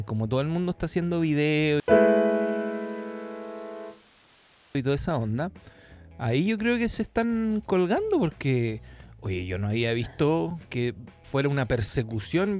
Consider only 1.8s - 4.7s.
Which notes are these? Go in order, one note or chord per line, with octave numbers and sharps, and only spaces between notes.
G#3 A3 E4 B4